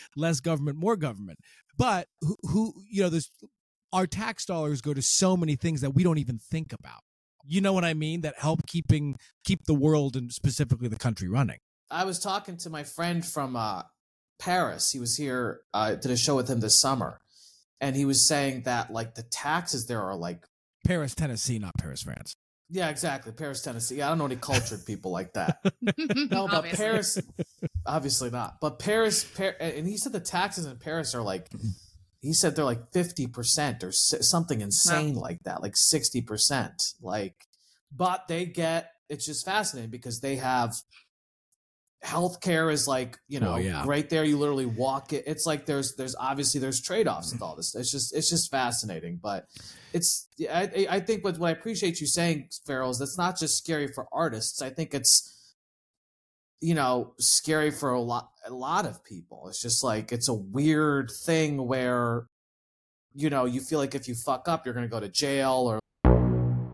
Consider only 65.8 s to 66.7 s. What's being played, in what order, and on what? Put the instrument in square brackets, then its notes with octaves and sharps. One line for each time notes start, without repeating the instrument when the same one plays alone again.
[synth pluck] B1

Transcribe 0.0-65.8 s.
less government, more government. But who, who you know, there's our tax dollars go to so many things that we don't even think about. You know what I mean? That help keeping keep the world and specifically the country running. I was talking to my friend from uh, Paris. He was here, uh, did a show with him this summer, and he was saying that like the taxes there are like Paris, Tennessee, not Paris, France. Yeah, exactly Paris, Tennessee. I don't know any cultured people like that. No, but Obviously. Paris, obviously not. But Paris, Par- and he said the taxes in Paris are like, he said they're like fifty percent or s- something insane like that, like sixty percent. Like, but they get it's just fascinating because they have healthcare is like you oh, know Oh, yeah. right there. You literally walk it. It's like there's there's obviously there's trade offs with all this. It's just it's just fascinating, but it's I I- I think what what I appreciate you saying, Farrell, is that's not just scary for artists. I think it's you know scary for a lot a lot of people. It's just like it's a weird thing where you know you feel like if you fuck up, you're gonna go to jail or